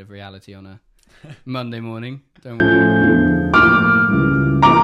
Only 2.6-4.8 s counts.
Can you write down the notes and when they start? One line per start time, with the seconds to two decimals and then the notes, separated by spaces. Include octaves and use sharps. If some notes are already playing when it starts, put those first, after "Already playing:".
Already playing: A2 F3 A3 C#4 F4 G6
3.00 E2 D3 F3
3.54 A2 F3 A#3 D6 F6
4.08 C#2 C#3 E3 G3
4.62 F3 A#3 A#5 D6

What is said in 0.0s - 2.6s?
of reality on a Monday morning. Don't